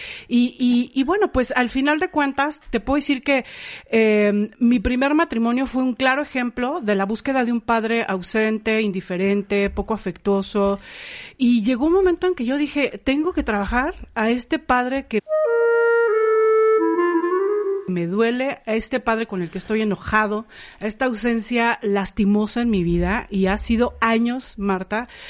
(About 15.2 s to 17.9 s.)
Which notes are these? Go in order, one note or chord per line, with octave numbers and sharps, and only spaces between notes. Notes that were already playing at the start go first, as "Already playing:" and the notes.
D#5
A#4
G#4
A4
E4
F4
E4
F4
F#4
G4
G#4
G4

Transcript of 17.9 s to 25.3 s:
me duele, a este padre con el que estoy enojado, a esta ausencia lastimosa en mi vida y ha sido años, Marta,